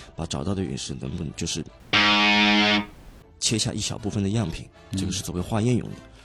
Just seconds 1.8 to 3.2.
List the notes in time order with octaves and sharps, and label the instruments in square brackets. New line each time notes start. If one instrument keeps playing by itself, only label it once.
[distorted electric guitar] G#2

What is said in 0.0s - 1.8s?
把找到的陨石能不能就是